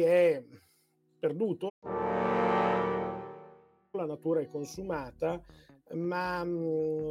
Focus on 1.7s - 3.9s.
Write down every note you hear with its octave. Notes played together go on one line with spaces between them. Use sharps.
D#2 A#2 F#3 G3 G4 A4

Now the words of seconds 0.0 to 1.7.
è perduto,